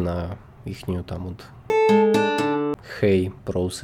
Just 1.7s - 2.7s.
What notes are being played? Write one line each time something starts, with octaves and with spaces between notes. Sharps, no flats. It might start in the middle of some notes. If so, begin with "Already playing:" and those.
Already playing: A4
G#3
D4
D3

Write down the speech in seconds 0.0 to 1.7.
на ихнюю там вот